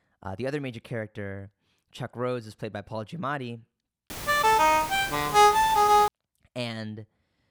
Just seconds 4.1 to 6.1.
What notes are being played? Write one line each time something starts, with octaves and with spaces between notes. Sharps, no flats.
D5
A4
D#4
G5
D3
G#4
A5
G#4
G#4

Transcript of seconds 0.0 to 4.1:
uh, the other major character, Chuck Rhoades, is played by Paul Giamatti,